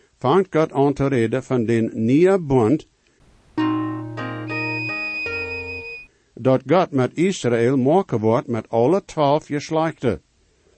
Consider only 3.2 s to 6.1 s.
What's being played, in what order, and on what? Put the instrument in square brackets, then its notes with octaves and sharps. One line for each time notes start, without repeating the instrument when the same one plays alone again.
[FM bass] A#2 [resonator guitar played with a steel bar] C4 F4 F#4 [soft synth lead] D#4
[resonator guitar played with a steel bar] G#3 A#3 C4
[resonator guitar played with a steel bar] G#3 A#4 [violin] D#7
[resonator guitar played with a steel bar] G#3
[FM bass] F2 [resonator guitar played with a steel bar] A#4